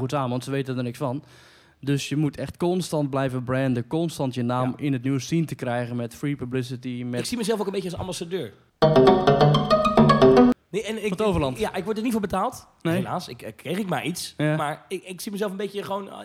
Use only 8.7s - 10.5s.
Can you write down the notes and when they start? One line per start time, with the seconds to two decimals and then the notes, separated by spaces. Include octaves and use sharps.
8.82 D#3
8.96 C3
9.07 F#3
9.27 C#3
9.41 D3
9.55 C6
9.71 D#5
9.85 D#6
9.98 D2
10.10 C#5
10.22 C3
10.37 B3